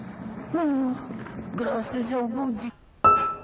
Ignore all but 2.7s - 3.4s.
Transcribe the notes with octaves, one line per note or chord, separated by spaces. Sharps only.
E6